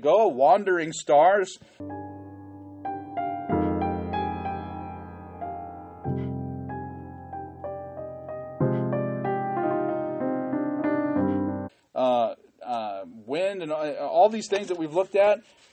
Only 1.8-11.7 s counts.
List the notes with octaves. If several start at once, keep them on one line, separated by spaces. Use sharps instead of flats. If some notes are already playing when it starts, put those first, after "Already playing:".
Already playing: G2 D3 D5
G#5
G5
F5
F2 D#3 G#3 F5
G5
G#5
G5
F5
F2 C3 G3 G5
G#5
G5
D5
D#5
D#5
C3 F3 G#3 C5
D5
G4
F4
D#4
F4
D#4
C4
D4
D#4
D4
G2 D#3 G3 C4
D4